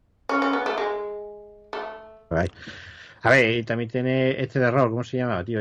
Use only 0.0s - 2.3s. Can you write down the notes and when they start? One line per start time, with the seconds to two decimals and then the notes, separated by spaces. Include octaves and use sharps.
0.29 C#4
0.42 C#4
0.53 B3
0.66 A3
0.78 G#3
1.73 A3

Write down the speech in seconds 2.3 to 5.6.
veis. A ver, y también tiene este de rol, ¿cómo se llama, tío?